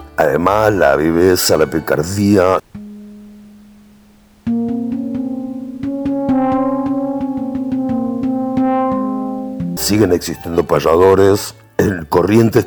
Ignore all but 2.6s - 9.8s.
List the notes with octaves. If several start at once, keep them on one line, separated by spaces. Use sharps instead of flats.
G#3
A#3
C4
C#4
C4
C#4
C#4
C4
C#4
C#4
C4
A#3
C4
C4
A#3
C4
C4
G#3
F3